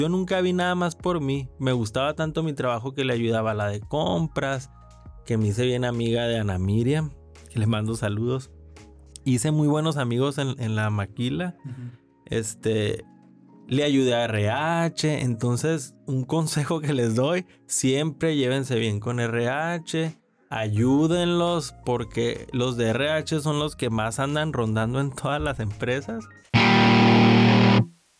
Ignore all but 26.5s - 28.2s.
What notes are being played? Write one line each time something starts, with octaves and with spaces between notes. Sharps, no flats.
A#2 G3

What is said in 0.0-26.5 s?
Yo nunca vi nada más por mí. Me gustaba tanto mi trabajo que le ayudaba a la de compras, que me hice bien amiga de Ana Miriam, que le mando saludos. Hice muy buenos amigos en, la maquila. Este, le ayudé a RH. Entonces, un consejo que les doy, siempre llévense bien con RH ayúdenlos porque los de RH son los que más andan rondando en todas las empresas.